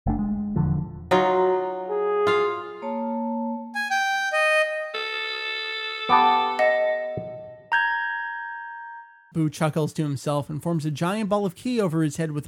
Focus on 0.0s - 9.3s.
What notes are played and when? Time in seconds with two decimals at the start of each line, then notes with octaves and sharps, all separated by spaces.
0.06 F#1 A3 D4
0.19 G#3
0.56 D#1 E2 D3 F3
1.11 F#3 D#4 F4
1.90 G#4
2.27 F4 F5
2.82 A#3 C#5 A5
3.75 G#5
3.91 G5
4.33 D#5
4.94 A4
6.09 B3 G4 B4 A5 D6
6.59 D#5 F#5 A#6
7.72 A#5 G6 G#6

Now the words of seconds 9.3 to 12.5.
Boo chuckles to himself and forms a giant ball of ki over his head with